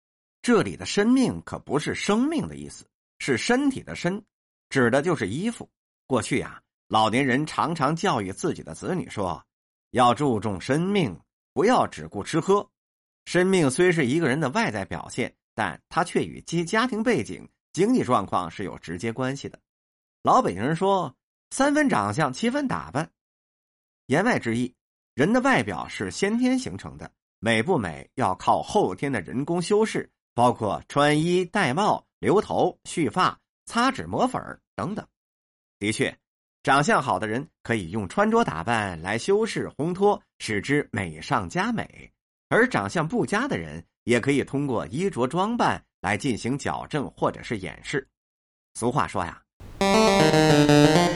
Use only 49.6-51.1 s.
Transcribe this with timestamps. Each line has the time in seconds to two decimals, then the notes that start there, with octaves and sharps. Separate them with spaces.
49.81 G3
49.94 A3
50.07 G3
50.20 D#3
50.33 D#3
50.50 D3
50.68 D3
50.85 D#3
50.95 F3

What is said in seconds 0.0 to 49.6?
这里的“身命”可不是生命的意思，是身体的“身”，指的就是衣服。过去呀，老年人常常教育自己的子女说：“要注重生命，不要只顾吃喝。”生命虽是一个人的外在表现，但它却与其家庭背景、经济状况是有直接关系的。老北京人说：“三分长相，七分打扮。”言外之意，人的外表是先天形成的，美不美要靠后天的人工修饰，包括穿衣戴帽、留头、蓄发、擦脂抹粉等等。的确，长相好的人可以用穿着打扮来修饰烘托，使之美上加美；而长相不佳的人也可以通过衣着装扮来进行矫正或者是掩饰。俗话说呀